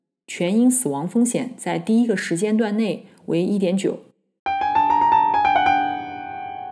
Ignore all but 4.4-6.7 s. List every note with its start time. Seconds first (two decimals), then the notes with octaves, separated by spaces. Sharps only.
4.46 G5
4.61 G#5
4.75 A5
4.90 A#5
5.01 A#5
5.12 A5
5.34 G#5
5.45 G5
5.56 F#5
5.66 G5